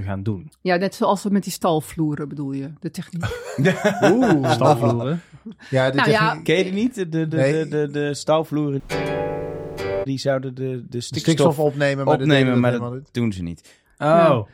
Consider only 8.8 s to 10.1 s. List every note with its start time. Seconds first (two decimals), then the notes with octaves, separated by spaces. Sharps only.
8.89 F#2 D3 E3 G3 F#5 G5
9.06 G#5
9.77 G2 A#2 G3 A3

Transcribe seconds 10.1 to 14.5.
die zouden de, de stikstof, stikstof opnemen, maar dat opnemen, maar dat doen ze niet. Oh, Ja.